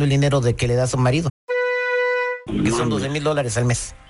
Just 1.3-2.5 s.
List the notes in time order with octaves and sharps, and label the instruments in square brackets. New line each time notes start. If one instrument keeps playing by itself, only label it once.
[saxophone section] B4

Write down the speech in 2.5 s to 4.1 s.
que son doce mil dólares al mes.